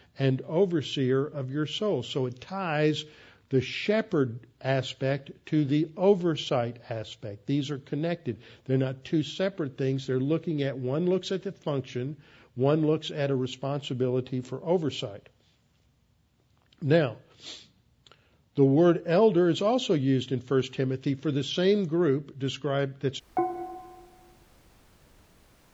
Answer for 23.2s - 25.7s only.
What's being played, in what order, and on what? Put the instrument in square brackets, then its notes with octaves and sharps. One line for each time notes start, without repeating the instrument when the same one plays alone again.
[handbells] F4 F#5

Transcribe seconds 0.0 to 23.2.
and overseer of your souls." So it ties the shepherd aspect to the oversight aspect. These are connected. They're not two separate things. They're looking at one looks at the function, one looks at a responsibility for oversight. Now, the word elder is also used in 1 Timothy for the same group described, that's